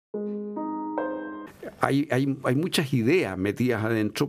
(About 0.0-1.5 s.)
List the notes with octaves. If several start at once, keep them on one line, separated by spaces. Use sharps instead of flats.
G#3
D#4
C5